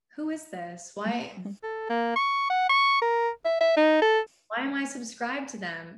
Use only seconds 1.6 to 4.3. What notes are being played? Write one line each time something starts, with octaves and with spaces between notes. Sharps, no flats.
A4
A#3
C#6
F#5
C#6
A#4
E5
E5
D#4
A4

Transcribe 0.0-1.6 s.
who is this? Why